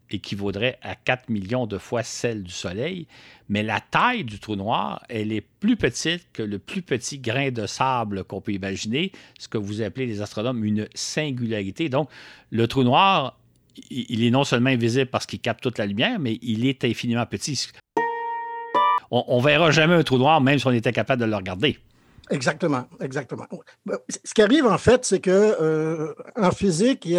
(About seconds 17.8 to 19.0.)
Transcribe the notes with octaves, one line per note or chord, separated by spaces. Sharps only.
A#4
D5 B5 D6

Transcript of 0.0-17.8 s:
équivaudrait à 4 millions de fois celle du Soleil, mais la taille du trou noir, elle est plus petite que le plus petit grain de sable qu'on peut imaginer, ce que vous appelez les astronomes une singularité. Donc, le trou noir, il est non seulement invisible parce qu'il capte toute la lumière, mais il est infiniment petit.